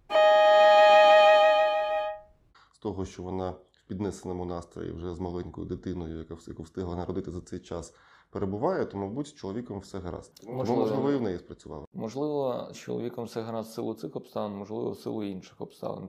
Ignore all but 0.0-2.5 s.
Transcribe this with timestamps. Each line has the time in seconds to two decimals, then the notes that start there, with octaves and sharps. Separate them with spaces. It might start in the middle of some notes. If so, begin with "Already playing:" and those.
0.11 D#5 G#5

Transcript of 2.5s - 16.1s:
з того, що вона в піднесеному настрої вже з маленькою дитиною, яка встигла народити за цей час, перебуває, то, мабуть, з чоловіком все гаразд. Можливо. Можливо, і в неї спрацювало. Можливо, з чоловіком все гаразд в силу цих обставин, можливо, в силу інших обставин.